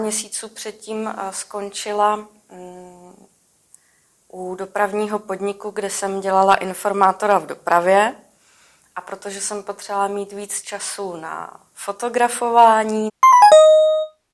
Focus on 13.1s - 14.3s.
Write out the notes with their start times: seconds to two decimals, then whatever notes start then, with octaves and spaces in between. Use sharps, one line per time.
13.23 C6
13.33 B5
13.42 G#5
13.52 D#5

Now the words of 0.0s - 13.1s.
měsíců předtím skončila mm, u dopravního podniku, kde jsem dělala informátora v dopravě. A protože jsem potřebovala mít víc času na fotografování,